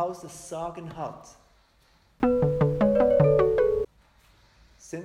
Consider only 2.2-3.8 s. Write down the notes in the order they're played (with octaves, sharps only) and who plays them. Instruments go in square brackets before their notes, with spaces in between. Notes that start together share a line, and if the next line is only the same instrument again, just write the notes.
[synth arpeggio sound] B3 [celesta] B4
[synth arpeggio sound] D3
D3
[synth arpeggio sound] G#3 [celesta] C#5
[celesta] B4 D5
[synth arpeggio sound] B3
[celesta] C#5
[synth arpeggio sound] D3 [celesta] A4
[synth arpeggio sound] F#4 [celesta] A4
[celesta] G#4 [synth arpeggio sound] B4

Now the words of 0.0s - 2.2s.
Haus das Sagen hat.